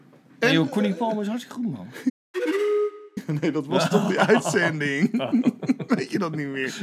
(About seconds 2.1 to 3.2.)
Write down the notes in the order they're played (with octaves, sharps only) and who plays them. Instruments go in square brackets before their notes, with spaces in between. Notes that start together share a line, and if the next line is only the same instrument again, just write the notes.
[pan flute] F#4
B4
D#4
G4
G#4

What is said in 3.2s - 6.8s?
Nee, dat was toch die uitzending? Weet je dat niet meer?